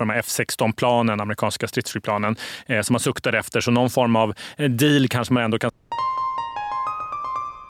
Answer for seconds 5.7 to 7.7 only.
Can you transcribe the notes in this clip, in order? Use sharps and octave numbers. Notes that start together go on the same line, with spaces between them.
A#5
C6
C6
A#5
G#5
C6
D#6
D#6
D6
C6
D6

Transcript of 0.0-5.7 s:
de här F16-planen, amerikanska stridsflygplanen, eh, som man suktar efter. Så någon form av deal kanske man ändå kan